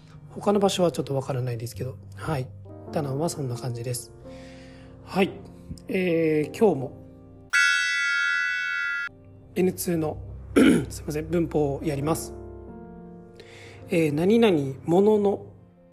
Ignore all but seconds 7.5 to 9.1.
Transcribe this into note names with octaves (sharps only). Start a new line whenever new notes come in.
F6 F#6 G#6 B6 C#7 E7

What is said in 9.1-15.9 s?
N2 の すいません文法をやります、えー、何々ものの